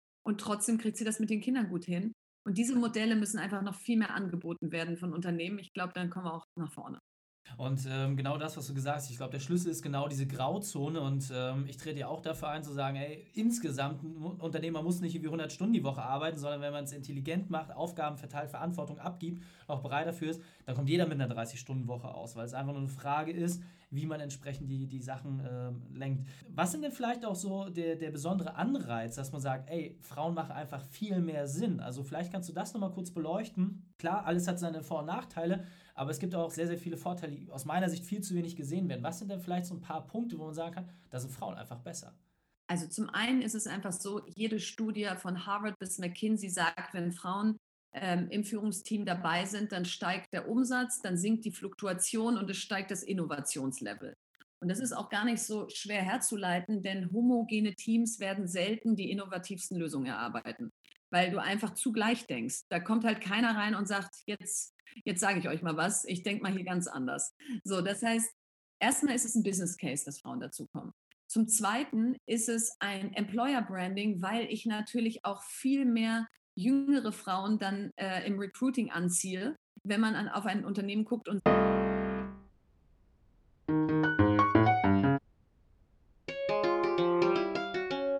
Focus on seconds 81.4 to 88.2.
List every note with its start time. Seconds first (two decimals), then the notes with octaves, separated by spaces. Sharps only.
81.46 C2 A3 F4 D#5
83.68 D#3
83.89 D#3
84.03 F#6
84.19 G#2
84.39 C#6
84.55 A2
84.66 F#5
84.84 G2
85.03 C#3
86.28 C#5
86.49 G#3
86.64 F4
86.83 G4
86.98 F3
87.22 G3
87.35 E4
87.55 F5
87.74 F#4
87.91 C#4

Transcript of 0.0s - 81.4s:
und trotzdem kriegt sie das mit den Kindern gut hin. Und diese Modelle müssen einfach noch viel mehr angeboten werden von Unternehmen. Ich glaube, dann kommen wir auch nach vorne. Und ähm, genau das, was du gesagt hast, ich glaube, der Schlüssel ist genau diese Grauzone und ähm, ich trete ja auch dafür ein, zu sagen, ey, insgesamt, ein Unternehmer muss nicht irgendwie 100 Stunden die Woche arbeiten, sondern wenn man es intelligent macht, Aufgaben verteilt, Verantwortung abgibt, auch bereit dafür ist, dann kommt jeder mit einer 30-Stunden-Woche aus, weil es einfach nur eine Frage ist, wie man entsprechend die, die Sachen äh, lenkt. Was sind denn vielleicht auch so der, der besondere Anreiz, dass man sagt, ey, Frauen machen einfach viel mehr Sinn? Also vielleicht kannst du das nochmal kurz beleuchten. Klar, alles hat seine Vor- und Nachteile, aber es gibt auch sehr, sehr viele Vorteile, die aus meiner Sicht viel zu wenig gesehen werden. Was sind denn vielleicht so ein paar Punkte, wo man sagen kann, da sind Frauen einfach besser? Also zum einen ist es einfach so, jede Studie von Harvard bis McKinsey sagt, wenn Frauen ähm, im Führungsteam dabei sind, dann steigt der Umsatz, dann sinkt die Fluktuation und es steigt das Innovationslevel. Und das ist auch gar nicht so schwer herzuleiten, denn homogene Teams werden selten die innovativsten Lösungen erarbeiten, weil du einfach zugleich denkst. Da kommt halt keiner rein und sagt, jetzt Jetzt sage ich euch mal was. Ich denke mal hier ganz anders. So, das heißt, erstmal ist es ein Business Case, dass Frauen dazukommen. Zum Zweiten ist es ein Employer Branding, weil ich natürlich auch viel mehr jüngere Frauen dann äh, im Recruiting anziehe, wenn man an, auf ein Unternehmen guckt und